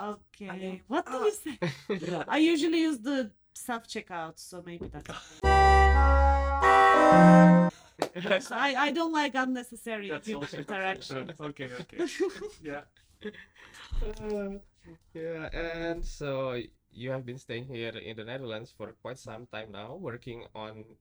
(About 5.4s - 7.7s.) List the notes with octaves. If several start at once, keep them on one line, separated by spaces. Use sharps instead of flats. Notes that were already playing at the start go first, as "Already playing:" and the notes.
C#2 G4 B5
C#4
G4 B4 E5 B5 C#6 A#6
C4 D#4 C5 D5
F3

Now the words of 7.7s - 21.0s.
okay. So I, I don't like unnecessary That's human also interaction. okay, okay. yeah. Uh, yeah, and so you have been staying here in the Netherlands for quite some time now, working on